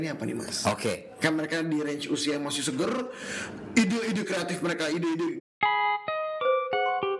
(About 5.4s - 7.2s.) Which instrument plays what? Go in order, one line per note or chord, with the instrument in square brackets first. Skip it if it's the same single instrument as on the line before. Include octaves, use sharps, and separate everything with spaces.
[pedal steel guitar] G#4 B5 [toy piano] G#5
[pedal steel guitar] D#5
[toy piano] B4 C5 [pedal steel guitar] D6
[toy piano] G#4 [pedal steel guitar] F#5
[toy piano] C6 C#6
[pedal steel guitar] G4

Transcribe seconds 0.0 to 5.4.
nih apa nih Mas? Oke. Kan mereka di range usia yang masih seger, ide-ide kreatif mereka, ide-ide